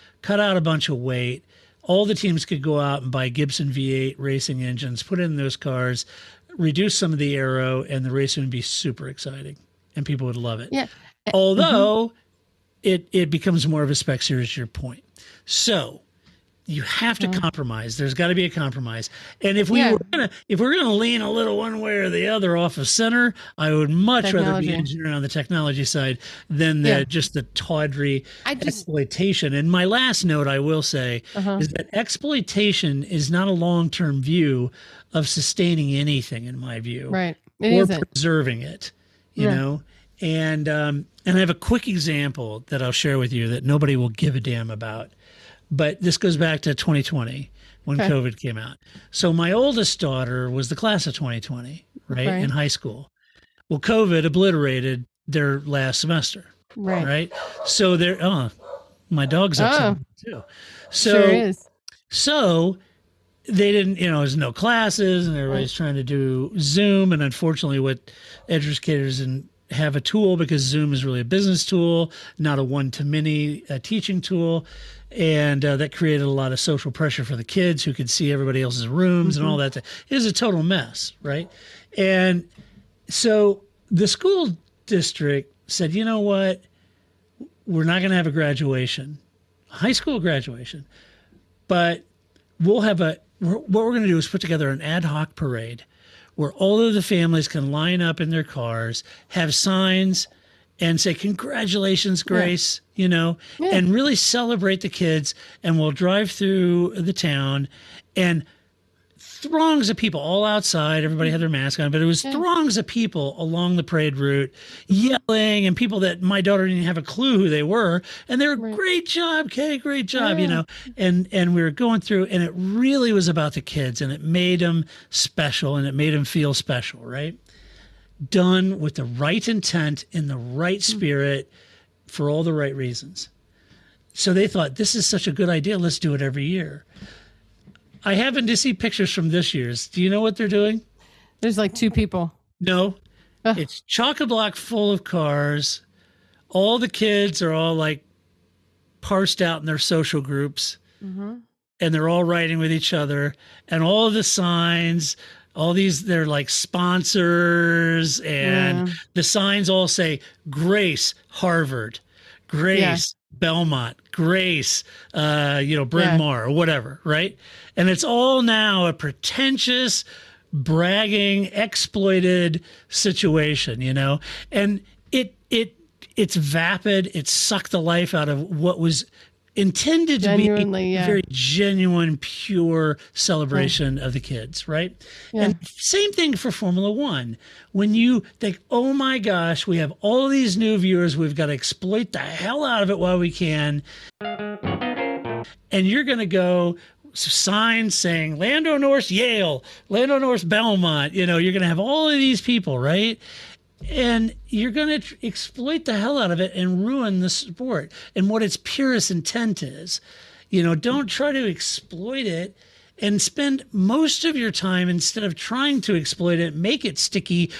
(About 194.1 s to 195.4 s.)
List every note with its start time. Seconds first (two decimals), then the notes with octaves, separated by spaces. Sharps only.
194.21 G#3 F5
194.39 G#3
194.63 G1 F2 A2 C#3 C#5 F#5
194.81 B3 D#4 D#5 F5
194.96 C#4 F4 A#4 C5
195.25 A#2 A3